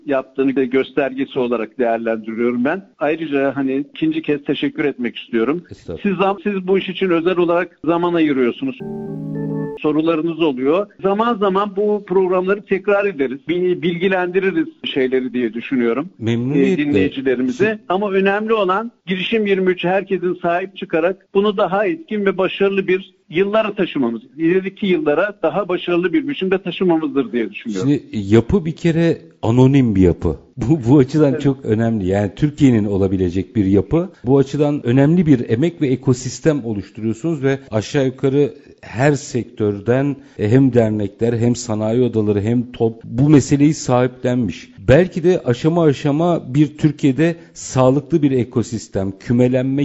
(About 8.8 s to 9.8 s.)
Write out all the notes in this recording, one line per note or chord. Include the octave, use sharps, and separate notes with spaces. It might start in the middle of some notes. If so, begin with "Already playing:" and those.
Already playing: D3 F#3 A3 G4
D#3 G#3 C#4
A4
A4